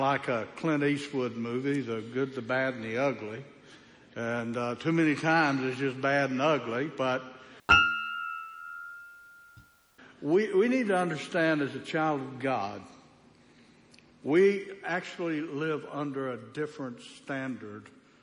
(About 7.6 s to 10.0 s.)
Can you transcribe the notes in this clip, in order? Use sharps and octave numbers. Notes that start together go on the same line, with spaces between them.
E6 F6 E7 F7